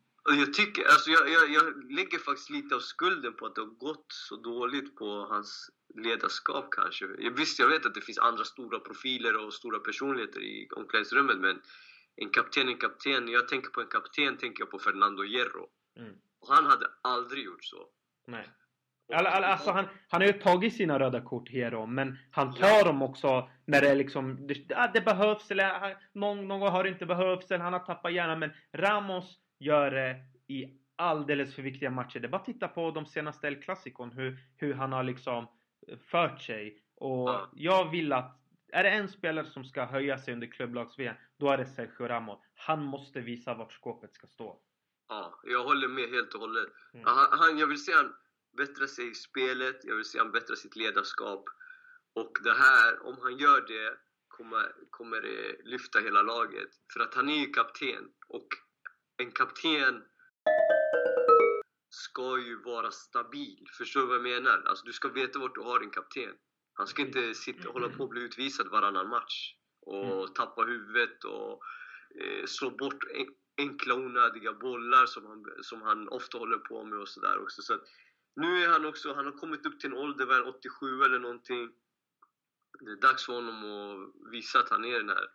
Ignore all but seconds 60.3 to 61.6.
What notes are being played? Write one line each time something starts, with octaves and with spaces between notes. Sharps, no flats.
D#5 F5
E5
C#5 D#5
B4 C#5
C5
B4
A#4
G#4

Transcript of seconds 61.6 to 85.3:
ska ju vara stabil. Förstår du vad jag menar? Alltså, du ska veta vart du har din kapten. Han ska inte sitta och hålla på och bli utvisad varannan match. Och mm. tappa huvudet och eh, slå bort enkla onödiga bollar som han, som han ofta håller på med och sådär också. Så nu är han också, han har kommit upp till en ålder, väl 87 eller någonting. Det är dags för honom att visa att han är den här.